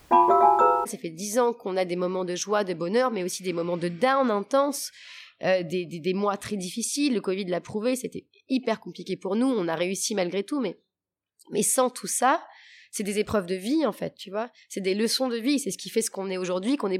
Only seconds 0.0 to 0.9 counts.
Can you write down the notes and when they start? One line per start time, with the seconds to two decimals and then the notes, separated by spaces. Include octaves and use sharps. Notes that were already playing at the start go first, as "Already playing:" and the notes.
0.11 F4 F5 G5 A5 B5 D6
0.28 F#4 G4 F5 E6
0.41 F5 G#5 A5
0.59 G#4 B4 A#5 E6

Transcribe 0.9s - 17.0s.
ça fait dix ans qu'on a des moments de joie, de bonheur, mais aussi des moments de down intense, euh, des, des, des, mois très difficiles. Le Covid l'a prouvé, c'était hyper compliqué pour nous, on a réussi malgré tout, mais mais sans tout ça, c'est des épreuves de vie en fait, tu vois. C'est des leçons de vie, c'est ce qui fait ce qu'on est aujourd'hui, qu'on est